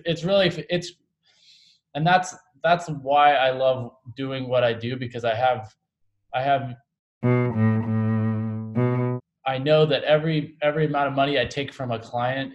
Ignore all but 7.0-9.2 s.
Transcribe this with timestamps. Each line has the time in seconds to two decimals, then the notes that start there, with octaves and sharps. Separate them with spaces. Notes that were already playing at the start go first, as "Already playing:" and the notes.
7.24 B2
7.54 A2
7.84 A2
8.76 B2